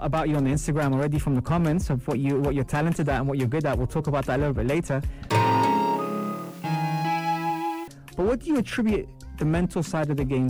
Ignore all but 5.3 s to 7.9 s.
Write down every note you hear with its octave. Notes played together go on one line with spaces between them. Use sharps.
A2 C3 F3 D#4 A#5
G#3 C#4
D#6
D#3 E3 G#5
E4